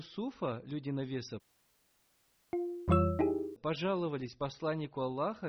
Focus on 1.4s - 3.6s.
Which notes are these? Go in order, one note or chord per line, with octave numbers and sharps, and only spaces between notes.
F4
F2 E3 G3 F4 C#5 E6
D#4 E4 G4 G#4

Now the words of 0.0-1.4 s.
Суфа, люди навеса,